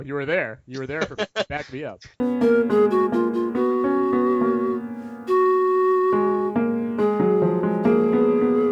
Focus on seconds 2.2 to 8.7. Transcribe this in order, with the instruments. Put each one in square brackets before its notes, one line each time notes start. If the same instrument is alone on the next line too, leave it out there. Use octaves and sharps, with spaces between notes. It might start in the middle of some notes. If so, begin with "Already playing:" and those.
Already playing: [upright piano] B3 C#4
[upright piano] A#3 [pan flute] A#4
[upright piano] G#3 [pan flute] G#4
[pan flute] F#4
[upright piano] A#3 [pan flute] F4
[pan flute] F4
[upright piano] B3 [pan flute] F#4
[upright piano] C#4
B3
A#3
[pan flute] F#4
[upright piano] G#3
A#3
[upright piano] G#3 [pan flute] G#4
[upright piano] F#3
F3
G#3
[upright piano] A#3 [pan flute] G#4
[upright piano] B3
B3